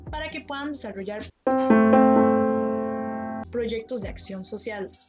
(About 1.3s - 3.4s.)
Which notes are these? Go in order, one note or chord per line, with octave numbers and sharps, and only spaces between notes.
C4
A3
C4
A3